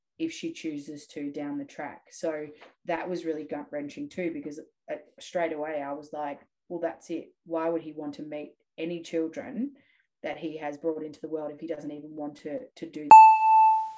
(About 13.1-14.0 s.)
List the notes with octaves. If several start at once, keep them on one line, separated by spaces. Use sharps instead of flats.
A5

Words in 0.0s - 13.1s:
if she chooses to down the track. So that was really gut wrenching too because uh, straight away i was like well that's it. Why would he want to meet any children that he has brought into the world if he doesn't even want to to do